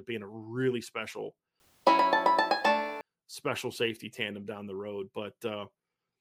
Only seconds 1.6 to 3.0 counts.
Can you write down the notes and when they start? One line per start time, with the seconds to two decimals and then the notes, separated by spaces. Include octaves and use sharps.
1.87 F#3 C#4 E4 B5
1.99 B5
2.13 A5
2.26 B5
2.39 A5
2.51 G#5
2.64 A3 D4 A5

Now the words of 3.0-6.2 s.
special safety tandem down the road. But uh,